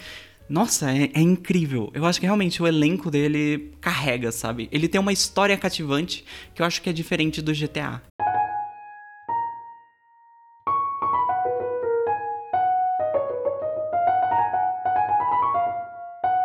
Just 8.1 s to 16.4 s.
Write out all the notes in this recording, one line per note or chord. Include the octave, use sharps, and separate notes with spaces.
G#5
F#5
G#5
A#5
C#6
C#6
B5
F#5
B4
B4
A#4
G#5
F#5
D#5
C#5
B4
C#5
D#5
D#5
F5
F#5
F#5
A#5
G#5
F#5
F#5
G#5
G#5
B5
B5
C#6
F5
F5
F#5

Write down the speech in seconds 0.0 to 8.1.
nossa, é, é, incrível. Eu acho que realmente o elenco dele carrega, sabe? Ele tem uma história cativante que eu acho que é diferente do GTA.